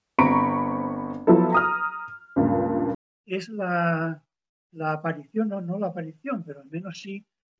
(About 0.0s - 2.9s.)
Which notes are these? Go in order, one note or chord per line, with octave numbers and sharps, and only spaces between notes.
G1 C4 A#5 B5 C#6 D7
F3 F#3 B3 E4 A4
A#5 D#6 F6
C#2 G2 A#2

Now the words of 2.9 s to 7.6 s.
es la, aparición, no, no la aparición, pero al menos sí